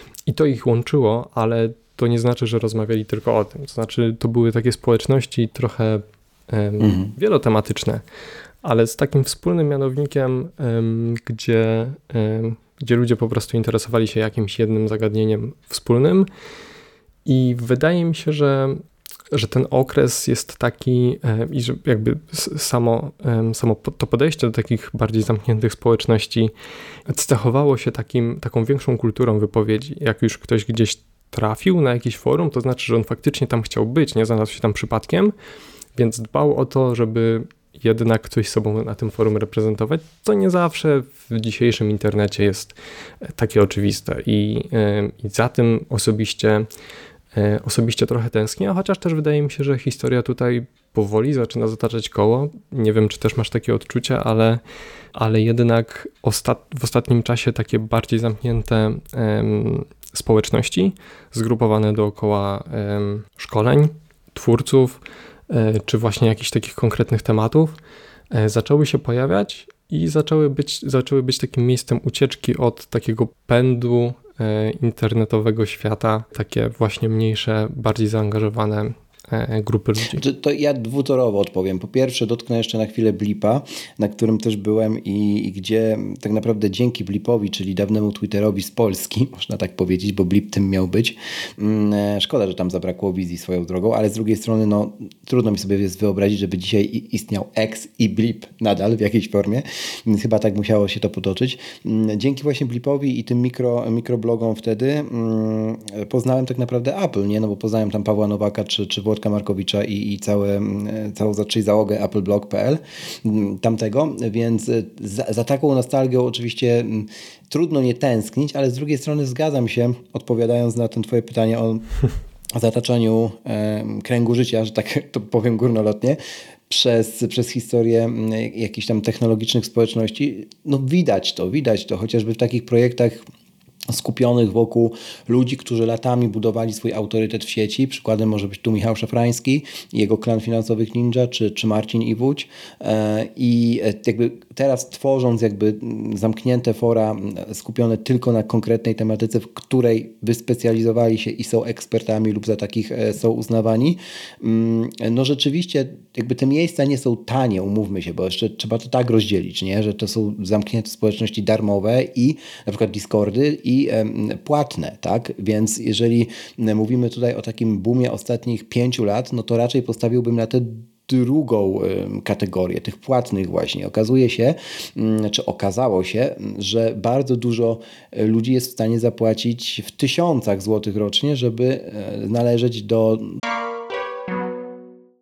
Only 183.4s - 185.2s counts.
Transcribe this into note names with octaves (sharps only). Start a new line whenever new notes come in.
A#3 A#4 D5 F5 B5 C#6
G4 B4 C#5
F#3 B3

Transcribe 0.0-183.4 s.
i to ich łączyło, ale to nie znaczy, że rozmawiali tylko o tym. To znaczy, to były takie społeczności trochę mhm. wielotematyczne, ale z takim wspólnym mianownikiem, gdzie, gdzie ludzie po prostu interesowali się jakimś jednym zagadnieniem wspólnym. I wydaje mi się, że, że ten okres jest taki, i że jakby samo, samo to podejście do takich bardziej zamkniętych społeczności cechowało się takim, taką większą kulturą wypowiedzi. Jak już ktoś gdzieś trafił na jakieś forum, to znaczy, że on faktycznie tam chciał być, nie znalazł się tam przypadkiem, więc dbał o to, żeby jednak coś sobą na tym forum reprezentować, co nie zawsze w dzisiejszym internecie jest e, takie oczywiste i, e, i za tym osobiście, e, osobiście trochę tęsknię, chociaż też wydaje mi się, że historia tutaj powoli zaczyna zataczać koło. Nie wiem, czy też masz takie odczucia, ale, ale jednak ostat, w ostatnim czasie takie bardziej zamknięte społeczności zgrupowane dookoła szkoleń, twórców, e, czy właśnie jakichś takich konkretnych tematów, e, zaczęły się pojawiać i zaczęły być, zaczęły być takim miejscem ucieczki od takiego pędu e, internetowego świata, takie właśnie mniejsze, bardziej zaangażowane E, grupy ludzi? Znaczy, to ja dwutorowo odpowiem. Po pierwsze, dotknę jeszcze na chwilę Blipa, na którym też byłem i, i, gdzie tak naprawdę dzięki Blipowi, czyli dawnemu Twitterowi z Polski, można tak powiedzieć, bo Blip tym miał być. Mm, e, szkoda, że tam zabrakło wizji swoją drogą, ale z drugiej strony, no, trudno mi sobie jest wyobrazić, żeby dzisiaj istniał X i Blip nadal w jakiejś formie. Chyba tak musiało się to potoczyć. Mm, dzięki właśnie Blipowi i tym mikro, mikroblogom wtedy mm, poznałem tak naprawdę Apple, nie? No bo poznałem tam Pawła Nowaka czy, czy Włodka Markowicza i, i całe, całą czyli załogę appleblog.pl tamtego, więc za, za taką nostalgią oczywiście trudno nie tęsknić, ale z drugiej strony zgadzam się, odpowiadając na to twoje pytanie o zataczaniu e, kręgu życia, że tak to powiem górnolotnie, przez, przez historię jakichś tam technologicznych społeczności, no widać to, widać to, chociażby w takich projektach skupionych wokół ludzi, którzy latami budowali swój autorytet w sieci. Przykładem może być tu Michał Szafrański jego klan finansowych Ninja, czy, czy Marcin Iwódź. E, I e, jakby teraz tworząc jakby zamknięte fora skupione tylko na konkretnej tematyce, w której wyspecjalizowali się i są ekspertami lub za takich e, są uznawani, mm, no rzeczywiście jakby te miejsca nie są tanie, umówmy się, bo jeszcze trzeba to tak rozdzielić, nie? że to są zamknięte społeczności darmowe i na przykład Discordy i płatne, tak? Więc jeżeli mówimy tutaj o takim boomie ostatnich pięciu lat, no to raczej postawiłbym na te drugą kategorię, tych płatnych właśnie. Okazuje się, mm, czy okazało się, że bardzo dużo e, ludzi jest w stanie zapłacić w tysiącach złotych rocznie, żeby e, należeć do